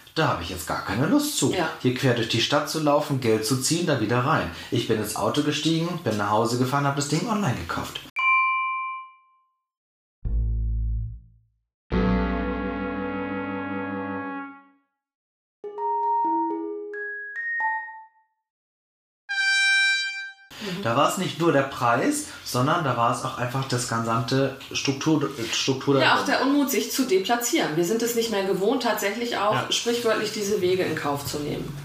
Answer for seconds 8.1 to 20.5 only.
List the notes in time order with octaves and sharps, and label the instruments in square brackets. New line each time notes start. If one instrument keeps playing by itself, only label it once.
[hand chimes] C6 D7
[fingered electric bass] A1
[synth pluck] A#1 F#3 [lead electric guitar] G2 [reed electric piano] B3 A4 [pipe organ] C#4
[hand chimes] G#4
A#5
A#5
E4
G#4
G#6
A#6
A5
[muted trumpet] G5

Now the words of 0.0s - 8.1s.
da habe ich jetzt gar keine Lust zu. Ja. Hier quer durch die Stadt zu laufen, Geld zu ziehen, da wieder rein. Ich bin ins Auto gestiegen, bin nach Hause gefahren, habe das Ding online gekauft.